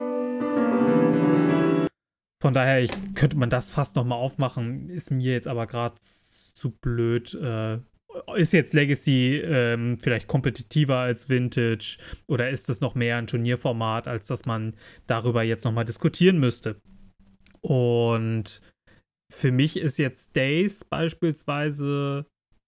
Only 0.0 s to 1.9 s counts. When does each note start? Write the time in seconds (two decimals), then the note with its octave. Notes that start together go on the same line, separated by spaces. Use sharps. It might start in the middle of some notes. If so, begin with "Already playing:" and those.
Already playing: B3 D4
0.40 B3 D4
0.56 A#3 C#4
0.71 G3 B3
0.79 D3
0.87 E3
1.02 D3
1.13 E3
1.23 D3 F#3
1.33 E3 G3
1.49 C#4 E4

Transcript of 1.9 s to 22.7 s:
Von daher ich, könnte man das fast noch mal aufmachen. Ist mir jetzt aber gerade zu blöd. Äh, ist jetzt Legacy ähm, vielleicht kompetitiver als Vintage oder ist es noch mehr ein Turnierformat, als dass man darüber jetzt noch mal diskutieren müsste? Und für mich ist jetzt Days beispielsweise